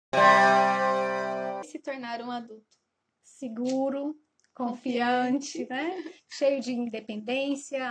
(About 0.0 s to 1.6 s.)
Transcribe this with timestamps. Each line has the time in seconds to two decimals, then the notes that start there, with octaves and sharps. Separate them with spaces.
0.13 C3 G3